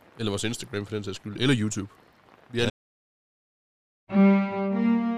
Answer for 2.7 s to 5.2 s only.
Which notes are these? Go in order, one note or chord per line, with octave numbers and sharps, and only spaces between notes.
G3
A#3